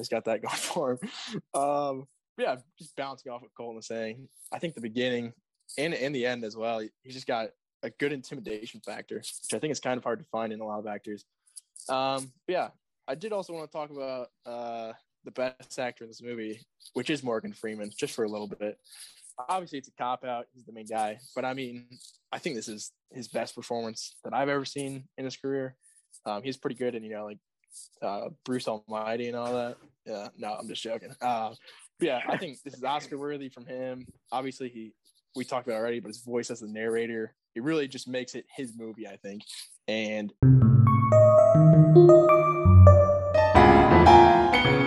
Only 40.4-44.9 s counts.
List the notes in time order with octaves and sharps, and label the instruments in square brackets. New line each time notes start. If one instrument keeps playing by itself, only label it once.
[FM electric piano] C3
A2
C#6
D#5
E5
D#3
D#3
F4
D#5
D6
F#2
D5
[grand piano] D#5 A5
D1 C#2 F4 G#4 F#5 B5
E2 E3 F3 A3
F4 G5 G#5 A#5
B3 C#7 G7
C#3